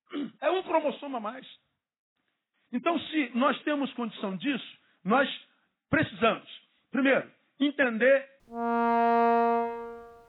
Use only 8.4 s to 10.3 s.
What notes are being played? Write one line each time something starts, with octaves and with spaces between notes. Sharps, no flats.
A#3